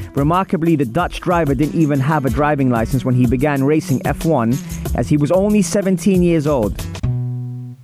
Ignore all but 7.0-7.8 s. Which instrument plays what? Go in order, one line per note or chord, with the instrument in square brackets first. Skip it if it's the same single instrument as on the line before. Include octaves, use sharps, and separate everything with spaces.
[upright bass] B2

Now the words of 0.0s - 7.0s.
Remarkably, the Dutch driver didn't even have a driving license when he began racing F1, as he was only 17 years old.